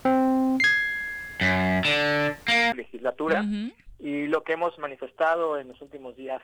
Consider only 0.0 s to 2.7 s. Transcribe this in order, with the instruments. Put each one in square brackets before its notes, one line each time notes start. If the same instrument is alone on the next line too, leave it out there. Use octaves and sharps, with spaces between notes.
[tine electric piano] C4
G#6 C7
[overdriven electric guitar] F#2
D3
A#3